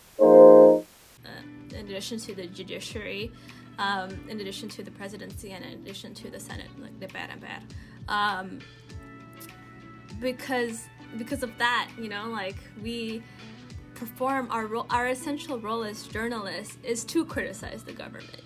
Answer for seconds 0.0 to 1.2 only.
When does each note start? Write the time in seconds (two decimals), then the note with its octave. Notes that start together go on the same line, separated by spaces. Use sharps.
0.19 F3 A#3 D#4 G#4 C5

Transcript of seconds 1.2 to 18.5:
Uh, in addition to the judiciary, um, in addition to the presidency and in addition to the Senate, like the and. Um, because because of that, you know, like we perform our role, our essential role as journalists is to criticize the government.